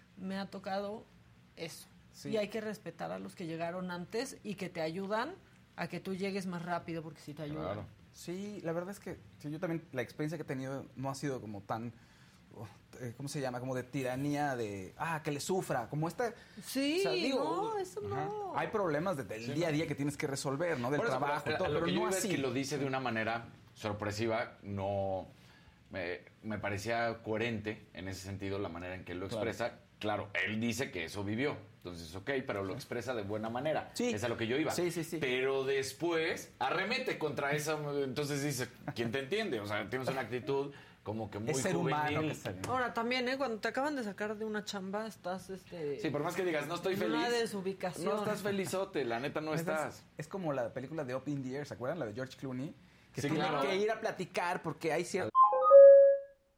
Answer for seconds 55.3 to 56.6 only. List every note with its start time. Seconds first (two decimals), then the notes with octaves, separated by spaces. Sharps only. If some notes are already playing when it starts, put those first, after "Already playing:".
55.35 C6
55.43 G#5
55.52 C5
55.61 D#6
55.70 C#5